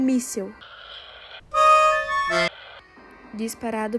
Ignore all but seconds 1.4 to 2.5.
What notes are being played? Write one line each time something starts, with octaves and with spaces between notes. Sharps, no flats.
C#5 D#5 D#6
A6
C#6
F3 E5